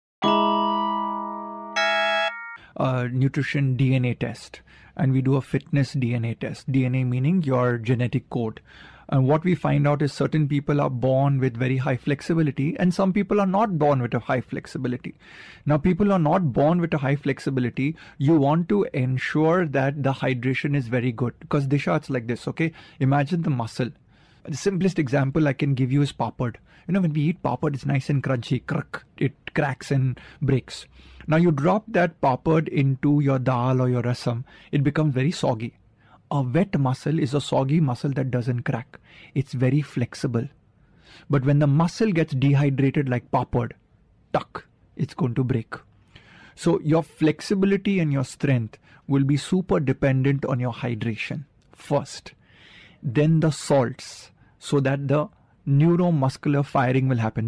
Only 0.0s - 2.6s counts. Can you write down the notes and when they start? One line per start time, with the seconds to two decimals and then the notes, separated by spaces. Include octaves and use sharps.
0.24 G#3 E4 A#5 B5 D6
1.76 E5 G#5 F6 A#6 C#7